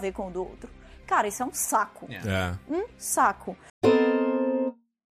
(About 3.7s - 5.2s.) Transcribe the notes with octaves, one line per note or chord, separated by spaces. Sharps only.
B3 C4 A4 A#4 C5 D#5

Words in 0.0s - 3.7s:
ver com o do outro. Cara, isso é um saco. É. É. Um saco.